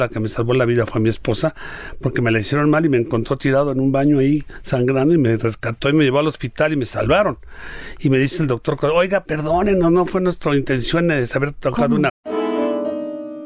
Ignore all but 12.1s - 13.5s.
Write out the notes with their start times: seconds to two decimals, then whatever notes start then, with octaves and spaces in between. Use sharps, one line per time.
12.26 G#3 B3 D#4 E4 A4
12.56 D4
12.85 D#4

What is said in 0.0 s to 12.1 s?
la que me salvó la vida fue mi esposa, porque me la hicieron mal y me encontró tirado en un baño ahí sangrando y me rescató y me llevó al hospital y me salvaron. Y me dice el doctor, oiga, perdónenos, no fue nuestra intención de haber tocado una